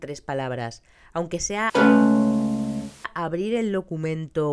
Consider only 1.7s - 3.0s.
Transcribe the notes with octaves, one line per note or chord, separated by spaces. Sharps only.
C#2 A3 C#4 B4 B5